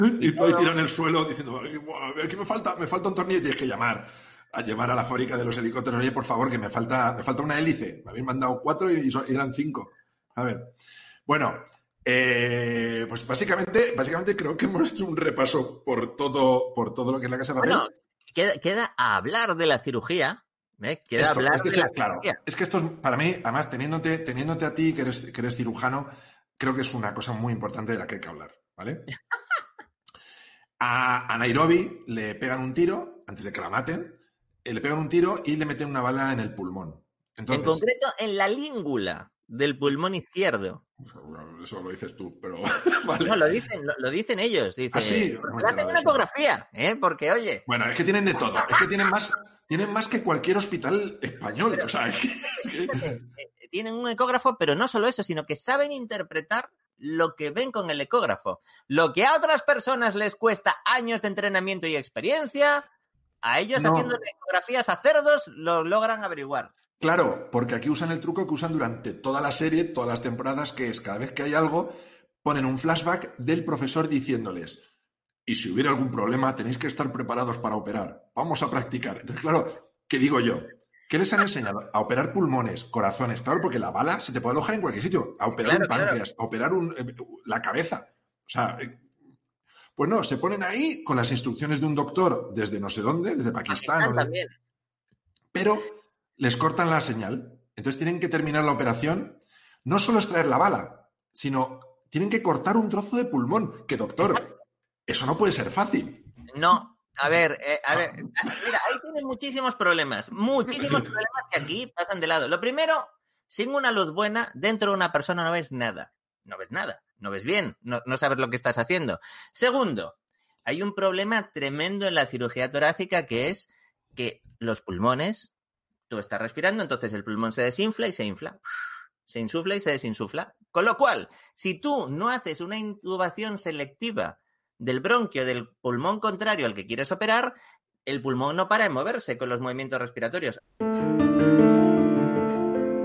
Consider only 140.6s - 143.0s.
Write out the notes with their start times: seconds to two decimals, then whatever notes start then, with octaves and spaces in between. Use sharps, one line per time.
140.80 A3
141.00 D#3
141.19 D4
141.39 D#3
141.59 A3
141.78 F4
141.97 D4
142.16 D3
142.36 A3
142.55 F4
142.75 C4